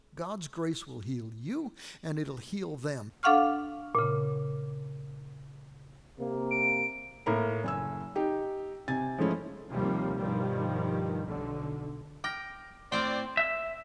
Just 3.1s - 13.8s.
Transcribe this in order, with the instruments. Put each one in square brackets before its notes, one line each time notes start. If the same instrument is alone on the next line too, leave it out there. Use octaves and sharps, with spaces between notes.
[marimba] D4 A4 F5 F#5 C#6 F6
A#2 C#3
[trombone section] C3 A#3
[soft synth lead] D7
[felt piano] A2 A#3 A#4 B5
F#1 G#5 E6
D#4 G4
C3 G#5 A6
F3 G#3 A3 C#4 E4
[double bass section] D#2 C3 F3 G3 A#3
G2 B2 D#3 F3 G3
B1 D3
[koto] G5 [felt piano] D6 F6 A#6
[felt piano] A2 F6 [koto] C4 G5 [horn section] C5 D5
[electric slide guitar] E5